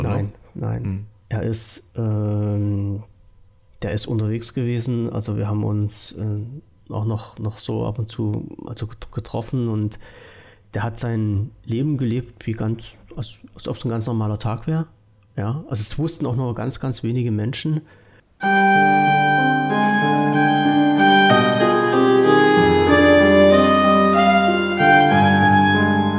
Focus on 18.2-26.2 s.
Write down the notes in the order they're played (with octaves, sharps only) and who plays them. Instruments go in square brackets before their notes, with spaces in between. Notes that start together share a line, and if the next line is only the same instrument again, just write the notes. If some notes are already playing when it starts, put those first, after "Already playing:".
[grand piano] G3 [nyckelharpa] G5
[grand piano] D3
D3
C4
[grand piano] G#3 [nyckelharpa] G#5
[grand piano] D3
[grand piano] D3 [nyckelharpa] G5
[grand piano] D4
[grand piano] G3 [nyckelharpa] G5
[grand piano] B2 [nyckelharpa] D#5
[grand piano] F4 [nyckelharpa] G#4
[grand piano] C4 [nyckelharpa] G4
[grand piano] D#3 [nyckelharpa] G#4
[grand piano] F2
[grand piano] D4 [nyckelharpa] D5
[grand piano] G3
[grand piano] C4 [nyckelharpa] D#5
[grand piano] G3
[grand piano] G3 [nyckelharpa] F5
[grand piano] F4
[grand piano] D3 [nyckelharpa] G5
[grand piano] G2 [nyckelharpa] G#5
[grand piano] G2
G#3